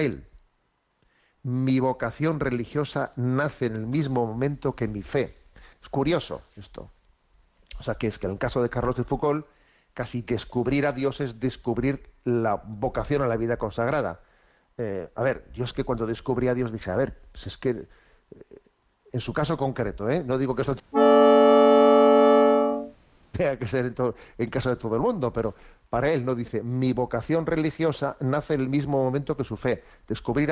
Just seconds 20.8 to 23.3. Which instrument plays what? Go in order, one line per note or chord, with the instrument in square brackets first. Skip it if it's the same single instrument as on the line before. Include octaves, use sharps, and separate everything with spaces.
[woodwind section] A#3 C#4 A4 D5